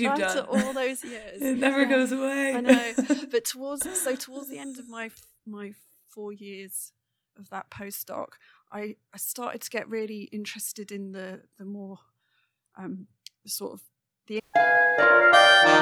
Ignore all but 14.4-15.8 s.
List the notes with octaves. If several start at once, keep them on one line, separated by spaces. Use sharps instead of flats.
B4 F5 G#5
F4 A#4 C#5 D5
F5
D5 D#5 F5 G5
D#3 F3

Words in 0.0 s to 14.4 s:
you've after done, After all those years, it never yeah. goes away. I know, but towards so towards the end of my my four years of that postdoc, I I started to get really interested in the the more um, sort of the